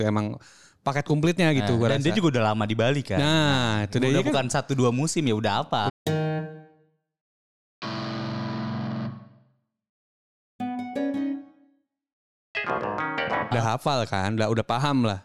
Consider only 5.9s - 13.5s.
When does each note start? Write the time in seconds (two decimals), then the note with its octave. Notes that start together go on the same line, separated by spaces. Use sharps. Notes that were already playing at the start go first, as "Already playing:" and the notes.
6.07 D#3
7.83 C2 A2
10.60 B3
10.79 F#5
10.95 C#4 B4 C#5 D5
11.14 C#4 D#4 D#5
12.55 G#4 D#5 E5
12.67 C2 B2 F3
12.81 B1 G#2
12.98 D#3 C#4
13.18 D#2 A#3 G4 D5 F#5
13.30 D2 G2 B2 E3 C#4 D#4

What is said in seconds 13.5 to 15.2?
udah hafal kan, udah udah paham lah.